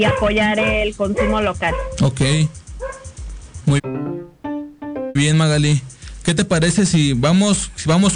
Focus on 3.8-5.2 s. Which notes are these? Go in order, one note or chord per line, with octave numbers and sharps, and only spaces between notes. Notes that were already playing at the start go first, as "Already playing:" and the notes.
C3
D3
F3
D4
D4
C4